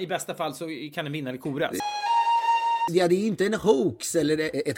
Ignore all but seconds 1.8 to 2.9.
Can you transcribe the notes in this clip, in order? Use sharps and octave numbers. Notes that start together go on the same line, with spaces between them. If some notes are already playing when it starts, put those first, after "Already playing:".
Already playing: G#5
A#5
A#5